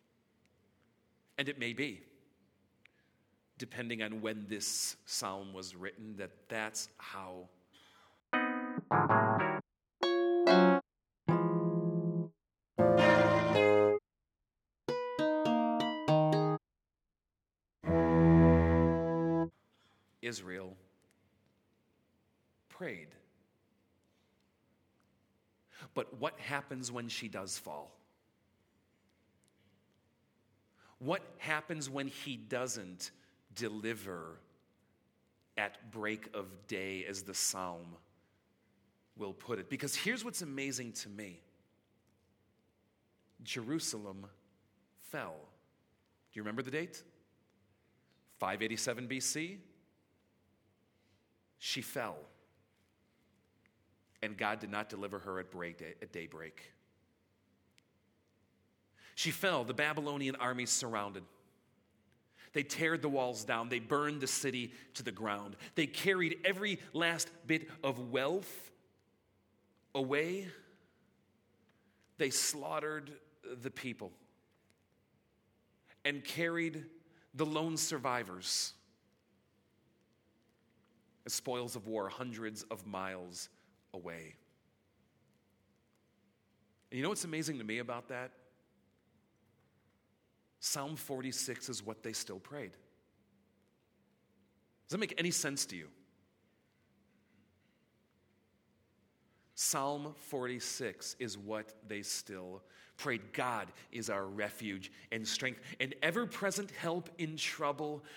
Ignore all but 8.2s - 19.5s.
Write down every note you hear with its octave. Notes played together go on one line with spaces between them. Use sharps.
B3 C4 D#4 D#5 F#5
G#2 D3 E3 F3 G#3
A2 C3 F#3 G#3 A#3
D#3 G3 E4 F#4 A#4 C#5
F4 C#5
F#3 C#4 F#4 C5 E5
E3 F3 G#3
E2 A2 F3 D5
G#2 D#4 F4
G#2 G#4
B4
D#4
A#3
B5
D#3
G#4
E2 E3 E4